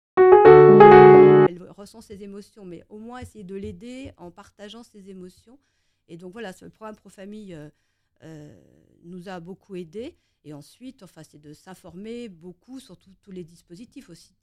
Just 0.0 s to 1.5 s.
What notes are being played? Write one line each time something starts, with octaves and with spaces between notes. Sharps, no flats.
F#4
G#4
D3 F#4 A4
G#3
G#4
D3 F#4
D3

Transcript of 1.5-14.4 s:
elle ressent ces émotions mais au moins essayer de l'aider en partageant ses émotions. Et donc voilà ce programme Pro Famille euh, euh, nous a beaucoup aidé et ensuite enfin c'est de s'informer beaucoup sur tous les dispositifs aussi